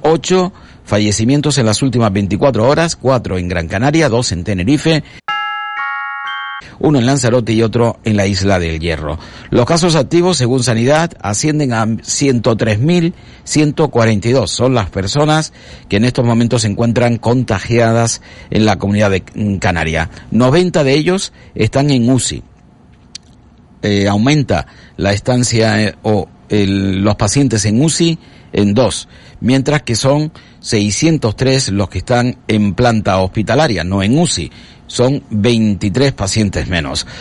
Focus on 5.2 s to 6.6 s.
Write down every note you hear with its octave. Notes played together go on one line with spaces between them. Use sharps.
G#5 E6 G#6 C7 F7
G#5 C#6 F6 A#6 C#7
C#6 G6 C7 G7